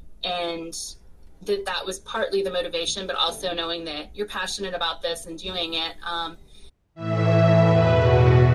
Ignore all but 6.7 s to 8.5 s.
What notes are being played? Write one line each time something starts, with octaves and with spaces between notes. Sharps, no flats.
A2 E3 E5
E2 B2 B4
F#4